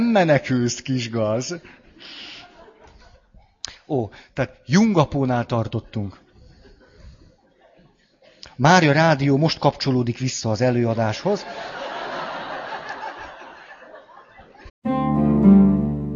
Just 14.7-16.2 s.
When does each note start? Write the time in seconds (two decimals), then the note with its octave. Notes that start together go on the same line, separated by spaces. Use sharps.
14.86 D2 D3 C4
15.15 F3
15.43 G3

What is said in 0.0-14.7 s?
menekülsz, kis gaz. Ó, tehát Jungapónál tartottunk. Mária Rádió most kapcsolódik vissza az előadáshoz.